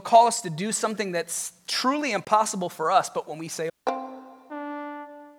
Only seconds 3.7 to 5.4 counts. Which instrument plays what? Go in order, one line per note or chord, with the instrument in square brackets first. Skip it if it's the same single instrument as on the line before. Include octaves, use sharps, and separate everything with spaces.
[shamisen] C4 F5
[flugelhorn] D4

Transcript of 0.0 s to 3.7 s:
call us to do something that's truly impossible for us, but when we say,